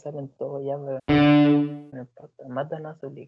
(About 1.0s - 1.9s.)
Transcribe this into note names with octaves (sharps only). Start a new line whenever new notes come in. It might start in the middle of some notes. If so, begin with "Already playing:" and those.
D3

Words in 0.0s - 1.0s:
sale en todo ya, pero